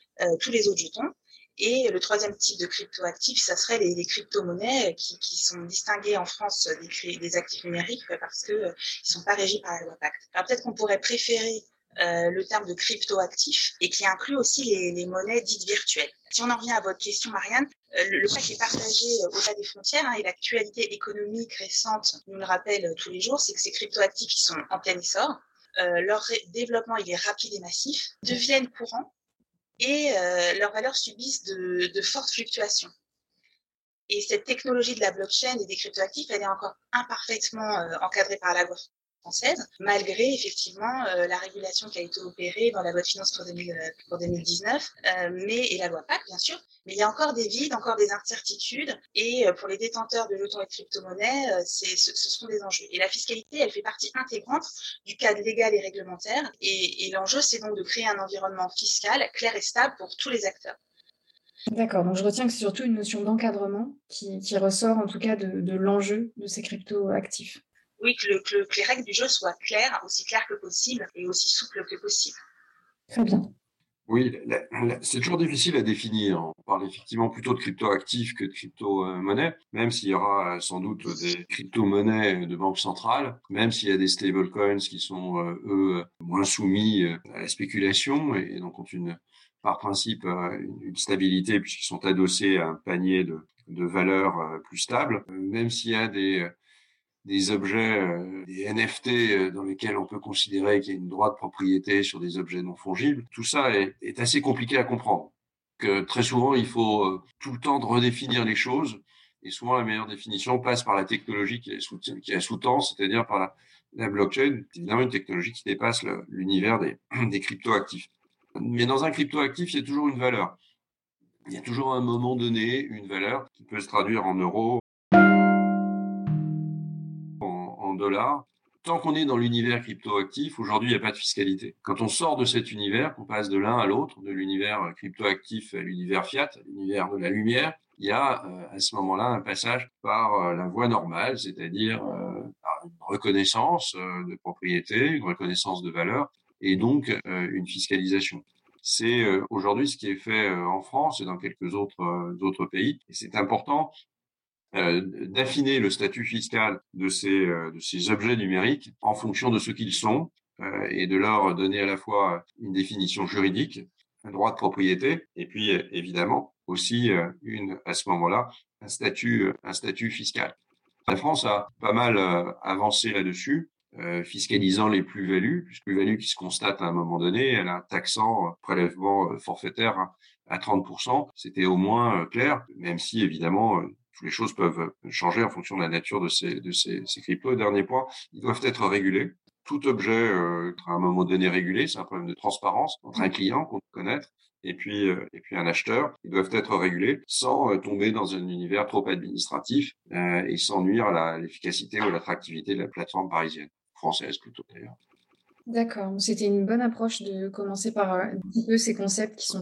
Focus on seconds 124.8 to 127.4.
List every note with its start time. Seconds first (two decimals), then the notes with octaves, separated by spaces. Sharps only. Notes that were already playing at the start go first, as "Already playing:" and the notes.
125.12 G3 D#4 F4 F5
126.27 D#3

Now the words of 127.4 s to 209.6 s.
en dollars, tant qu'on est dans l'univers cryptoactif, aujourd'hui, il n'y a pas de fiscalité. Quand on sort de cet univers, qu'on passe de l'un à l'autre, de l'univers cryptoactif à l'univers fiat, à l'univers de la lumière, il y a euh, à ce moment-là un passage par euh, la voie normale, c'est-à-dire euh, une reconnaissance de propriété, une reconnaissance de valeur, et donc une fiscalisation. C'est aujourd'hui ce qui est fait en France et dans quelques autres autres pays, et c'est important euh, d'affiner le statut fiscal de ces, euh, de ces objets numériques en fonction de ce qu'ils sont euh, et de leur donner à la fois une définition juridique, un droit de propriété, et puis évidemment aussi une à ce moment-là un statut un statut fiscal. La France a pas mal avancé là-dessus. fiscalisant les plus-values, plus-values qui se constatent à un moment donné, elle a taxant prélèvement forfaitaire à 30%. C'était au moins clair, même si évidemment les choses peuvent changer en fonction de la nature de ces, de ces, ces cryptos. dernier point, ils doivent être régulés. Tout objet, euh, à un moment donné régulé, c'est un problème de transparence entre un client qu'on peut connaître et puis euh, et puis un acheteur. Ils doivent être régulés sans euh, tomber dans un univers trop administratif euh, et sans nuire à l'efficacité ou l'attractivité de la plateforme parisienne, française plutôt d'ailleurs. D'accord, c'était une bonne approche de commencer par un petit peu ces concepts qui sont